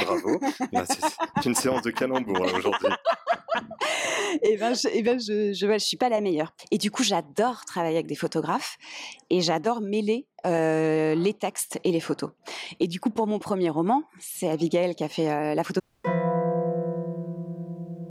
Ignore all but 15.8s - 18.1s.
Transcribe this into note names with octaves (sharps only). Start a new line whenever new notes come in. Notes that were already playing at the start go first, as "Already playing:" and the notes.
E3 F3 B4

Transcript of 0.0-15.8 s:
Bravo. C'est une séance de calembour aujourd'hui et eh ben, je, et eh ben, suis pas la meilleure. Et du coup, j'adore travailler avec des photographes et j'adore mêler euh, les textes et les photos. Et du coup, pour mon premier roman, c'est Abigail qui a fait euh, la photo